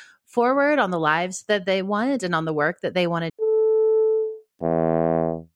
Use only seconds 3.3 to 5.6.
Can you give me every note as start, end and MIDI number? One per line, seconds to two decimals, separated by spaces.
3.40 4.37 69
4.62 5.39 40